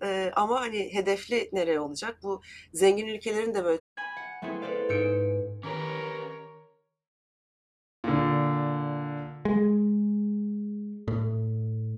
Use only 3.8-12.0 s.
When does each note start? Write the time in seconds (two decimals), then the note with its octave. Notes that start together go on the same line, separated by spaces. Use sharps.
3.97 G#5 B5 G#6
4.17 F#5
4.42 A3 B3 C4 E4 G#4
4.62 A4 B4 C5 D5 F5
4.89 G#2 C#4 E6 G6 C#7 D7
5.63 D#3 C#4 G4 A#4 B4 C#5 A#5
8.04 A#2 D3
9.45 G#3
11.08 A2